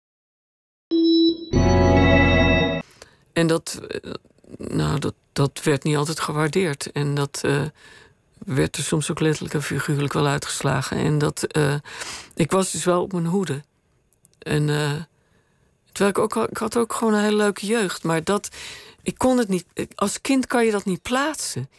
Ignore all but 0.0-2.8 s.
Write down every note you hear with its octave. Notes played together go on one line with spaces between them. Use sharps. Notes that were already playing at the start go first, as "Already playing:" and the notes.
E4
F1 F2 A#2 B3 C#4 F#4 E5
E3 A#4